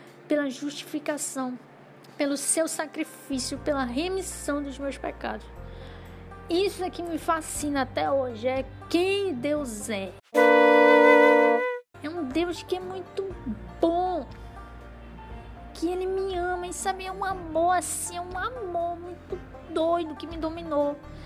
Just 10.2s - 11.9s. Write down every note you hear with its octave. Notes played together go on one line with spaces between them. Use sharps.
A#3 D4 B4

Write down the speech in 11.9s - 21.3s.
É um Deus que é muito bom. Que ele me ama e sabe, é um amor assim, é um amor muito doido que me dominou,